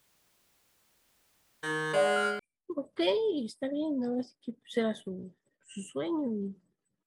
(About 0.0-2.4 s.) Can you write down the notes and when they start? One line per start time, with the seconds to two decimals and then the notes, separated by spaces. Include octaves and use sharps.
1.63 D#3
1.93 G#3 D5 D#5 F#5
2.16 F6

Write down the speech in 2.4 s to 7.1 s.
Ok, está bien, ahora sí que pues, era su, su sueño y